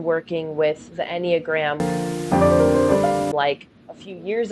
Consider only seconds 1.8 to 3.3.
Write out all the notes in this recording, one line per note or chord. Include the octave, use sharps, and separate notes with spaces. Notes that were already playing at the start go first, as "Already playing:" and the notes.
Already playing: D3 F3 A#3 F4 G5
F2 D3 F3 D4 G4 G5
D5
C5
A#4
C5
D3 G3 D4 D5
F5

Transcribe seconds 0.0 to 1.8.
working with the Enneagram